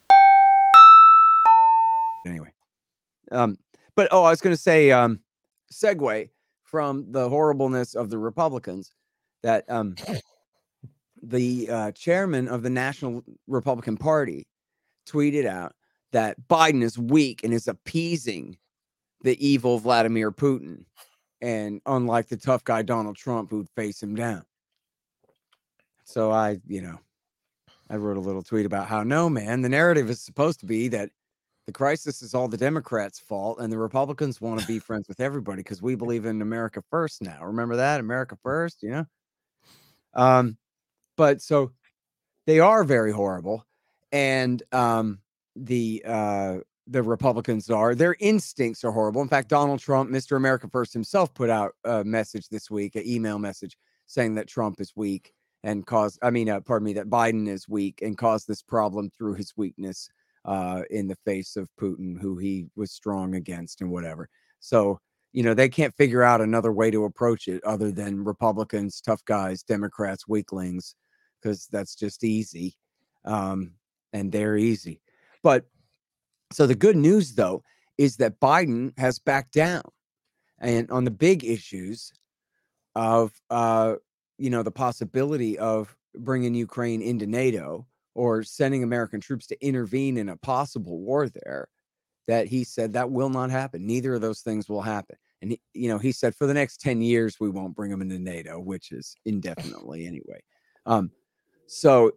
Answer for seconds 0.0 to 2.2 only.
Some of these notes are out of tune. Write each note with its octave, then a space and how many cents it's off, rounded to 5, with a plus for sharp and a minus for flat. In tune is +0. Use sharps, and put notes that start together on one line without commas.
G5 +0
E6 +0
A5 +35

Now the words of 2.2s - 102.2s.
anyway. Um, but oh, I was going to say, um, segue from the horribleness of the Republicans that um, the uh, chairman of the National Republican Party tweeted out that Biden is weak and is appeasing the evil Vladimir Putin, and unlike the tough guy Donald Trump who'd face him down. So I, you know, I wrote a little tweet about how no, man, the narrative is supposed to be that the crisis is all the Democrats' fault and the Republicans want to be friends with everybody because we believe in America first now. Remember that? America first, you know? Um, but so they are very horrible. And um the uh the Republicans are, their instincts are horrible. In fact, Donald Trump, Mr. America First himself, put out a message this week, an email message saying that Trump is weak and cause I mean, uh, pardon me, that Biden is weak and caused this problem through his weakness uh, in the face of Putin, who he was strong against and whatever. So, you know, they can't figure out another way to approach it other than Republicans, tough guys, Democrats, weaklings, because that's just easy. Um, and they're easy. But so the good news, though, is that Biden has backed down and on the big issues of uh, you know, the possibility of bringing Ukraine into NATO or sending American troops to intervene in a possible war there, that he said that will not happen. Neither of those things will happen. And, he, you know, he said for the next 10 years, we won't bring them into NATO, which is indefinitely anyway. Um, so